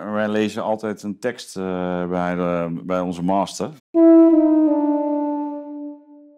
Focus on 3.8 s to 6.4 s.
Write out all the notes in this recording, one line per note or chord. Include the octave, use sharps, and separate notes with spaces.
E4
D#4
D4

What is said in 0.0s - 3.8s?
wij lezen altijd een tekst uh, bij, bij onze master.